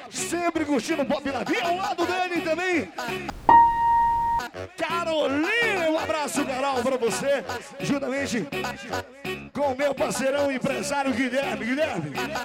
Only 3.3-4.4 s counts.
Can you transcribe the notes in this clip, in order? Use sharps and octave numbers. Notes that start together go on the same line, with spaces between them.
A#5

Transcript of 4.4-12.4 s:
Carolina, um abraço, Carol, pra você, juntamente com o meu parceirão empresário Guilherme. Guilherme,